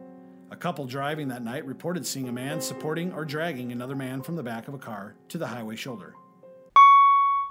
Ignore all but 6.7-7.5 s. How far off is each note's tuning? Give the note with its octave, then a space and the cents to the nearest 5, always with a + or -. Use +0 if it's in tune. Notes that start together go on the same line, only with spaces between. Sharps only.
C#6 +10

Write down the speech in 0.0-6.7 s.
A couple driving that night reported seeing a man supporting or dragging another man from the back of a car to the highway shoulder.